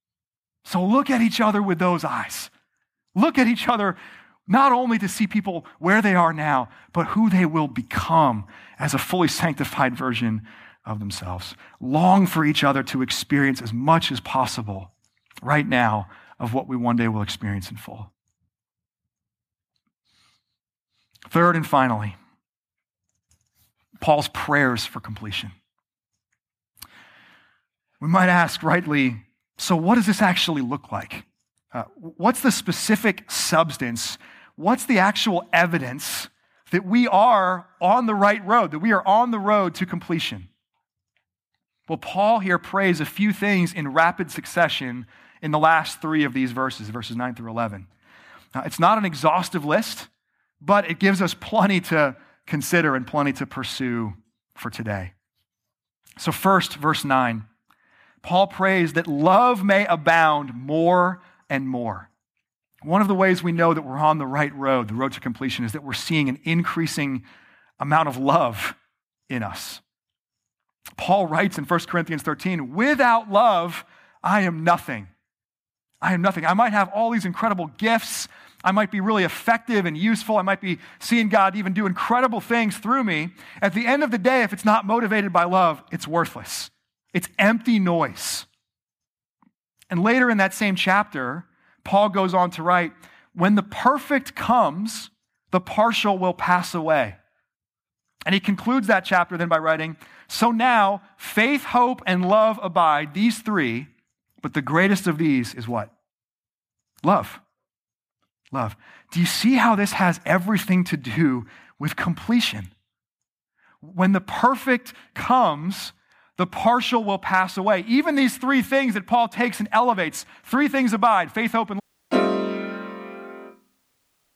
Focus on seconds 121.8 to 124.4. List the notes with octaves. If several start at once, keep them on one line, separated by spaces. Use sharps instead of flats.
G3 A3 C4 D#4 F4